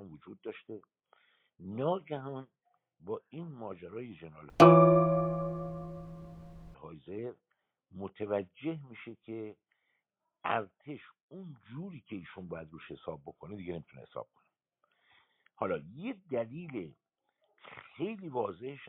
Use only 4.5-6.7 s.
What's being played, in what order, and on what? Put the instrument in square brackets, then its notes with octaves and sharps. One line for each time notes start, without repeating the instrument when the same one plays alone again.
[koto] E3 [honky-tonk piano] F4 C#5 D6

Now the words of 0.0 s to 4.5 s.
هم وجود داشته. ناگهان با این ماجرای جنرال